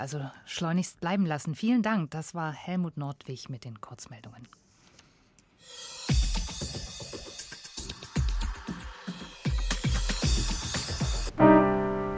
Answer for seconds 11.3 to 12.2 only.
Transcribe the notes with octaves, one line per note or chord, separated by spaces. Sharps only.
C3 G3 D4 D#4 G4